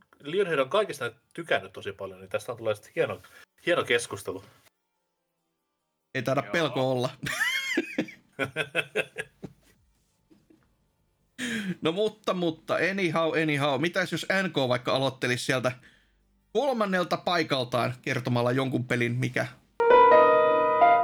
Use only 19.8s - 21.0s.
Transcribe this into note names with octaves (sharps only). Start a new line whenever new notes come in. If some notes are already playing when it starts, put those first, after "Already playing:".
Already playing: A#4
B4
D#5
F5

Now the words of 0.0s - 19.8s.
Lionhead on kaikista tykännyt tosi paljon, niin tästä tulee sitten hieno, hieno keskustelu. Ei taida pelko olla. No mutta, mutta, anyhow, anyhow. Mitäs jos NK vaikka aloittelisi sieltä kolmannelta paikaltaan kertomalla jonkun pelin, mikä